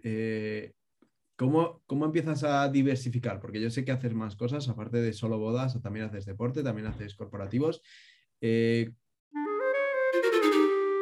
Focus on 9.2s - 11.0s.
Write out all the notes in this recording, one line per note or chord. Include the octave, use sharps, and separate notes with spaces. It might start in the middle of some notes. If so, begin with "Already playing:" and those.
D4
G#4
C5
C#5
C5
F4 C5
F#4 A#4
F4 A4
D#4 G#4
D#4 G4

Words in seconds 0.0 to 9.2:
eh, ¿cómo, ¿cómo, empiezas a diversificar? Porque yo sé que haces más cosas, aparte de solo bodas, también haces deporte, también haces corporativos. Eh,